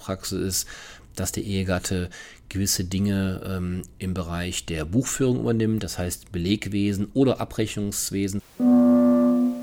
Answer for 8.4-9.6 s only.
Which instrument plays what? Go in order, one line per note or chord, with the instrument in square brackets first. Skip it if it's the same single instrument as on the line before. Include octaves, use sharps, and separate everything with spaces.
[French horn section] F3 F4 D5 [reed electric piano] B3